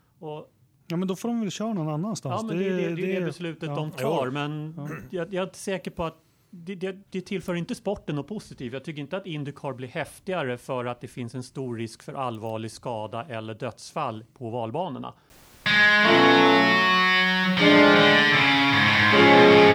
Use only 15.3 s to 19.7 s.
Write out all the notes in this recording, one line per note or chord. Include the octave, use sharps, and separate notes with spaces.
G#3
B2 F#3 A3 C#4 F4 A4
A2 F3 G#3 D4
D3
C#3
G#2
A2
G#2
A2 F3 G#3 C#4 G#4 C#5
B2
A2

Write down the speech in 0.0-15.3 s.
Och, Ja, men då får de väl köra någon annanstans. ja, men det, är det, det är det beslutet ja. de tar. Men jag, jag är inte säker på att det, det, det tillför inte sporten något positivt. Jag tycker inte att Indycar blir häftigare för att det finns en stor risk för allvarlig skada eller dödsfall på ovalbanorna.